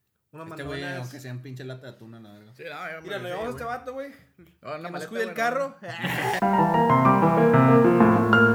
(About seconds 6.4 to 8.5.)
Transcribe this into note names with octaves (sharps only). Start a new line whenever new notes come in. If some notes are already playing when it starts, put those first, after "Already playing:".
G3 F5
A#5
E3 A5
A#3 A#5
C3 C6
G3 D6
E3
A#3
C3
A#3
F3
A2
A2
A#3 F6